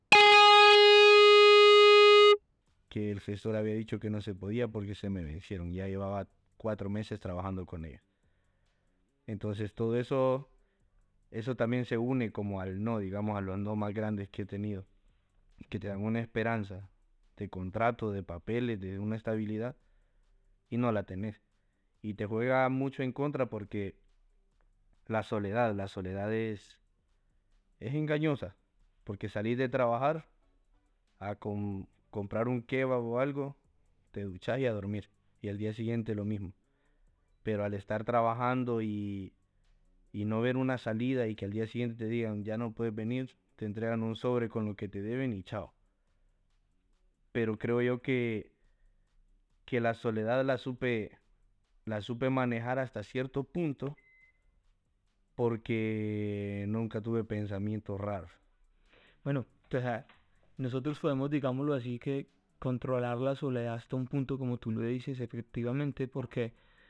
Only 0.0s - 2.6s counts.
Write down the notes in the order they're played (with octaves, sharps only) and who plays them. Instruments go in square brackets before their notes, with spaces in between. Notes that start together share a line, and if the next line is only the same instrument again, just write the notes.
[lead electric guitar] G#4 G#5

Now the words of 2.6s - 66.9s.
Que el gestor había dicho que no se podía porque se me vencieron. Ya llevaba cuatro meses trabajando con ellos. Entonces todo eso, eso también se une como al no, digamos, a los no más grandes que he tenido. Que te dan una esperanza de contrato, de papeles, de una estabilidad y no la tenés. Y te juega mucho en contra porque la soledad, la soledad es es engañosa, porque salir de trabajar a comprar un kebab o algo, te duchas y a dormir, y al día siguiente lo mismo. Pero al estar trabajando y, y no ver una salida y que al día siguiente te digan ya no puedes venir, te entregan un sobre con lo que te deben y chao. Pero creo yo que, que la soledad la supe, la supe manejar hasta cierto punto porque nunca tuve pensamientos raros. Bueno, entonces, nosotros podemos, digámoslo así, que controlar la soledad hasta un punto como tú lo dices, efectivamente, porque,